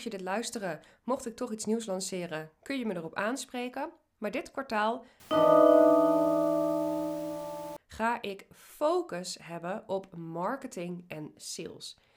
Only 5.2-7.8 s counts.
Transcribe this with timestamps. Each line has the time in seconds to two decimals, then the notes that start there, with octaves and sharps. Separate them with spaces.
5.31 E3 D4 D#4 D#5